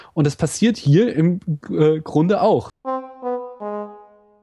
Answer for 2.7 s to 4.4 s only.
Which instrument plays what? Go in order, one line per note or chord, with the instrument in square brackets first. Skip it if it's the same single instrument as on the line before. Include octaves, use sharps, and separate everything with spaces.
[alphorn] C4
B3
G#3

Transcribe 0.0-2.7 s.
Und das passiert hier im äh, Grunde auch.